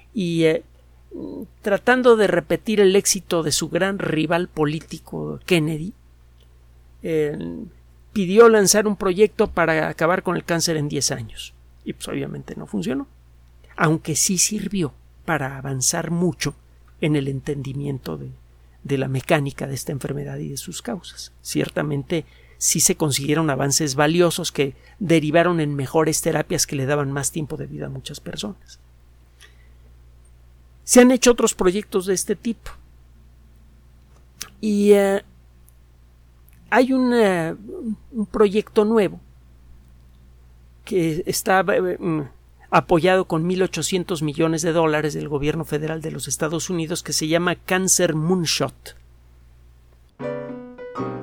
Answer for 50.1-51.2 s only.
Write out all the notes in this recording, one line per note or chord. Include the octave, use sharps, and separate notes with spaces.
C#3 B3 B4 D5
B3
B4
B1 G3 C4 A#4 C#6 D#6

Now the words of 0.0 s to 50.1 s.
y eh, tratando de repetir el éxito de su gran rival político Kennedy, eh, pidió lanzar un proyecto para acabar con el cáncer en 10 años. Y pues obviamente no funcionó. Aunque sí sirvió para avanzar mucho en el entendimiento de, de la mecánica de esta enfermedad y de sus causas. Ciertamente sí se consiguieron avances valiosos que derivaron en mejores terapias que le daban más tiempo de vida a muchas personas. Se han hecho otros proyectos de este tipo. Y eh, hay un proyecto nuevo que está eh, mm, apoyado con 1.800 millones de dólares del gobierno federal de los Estados Unidos que se llama Cancer Moonshot.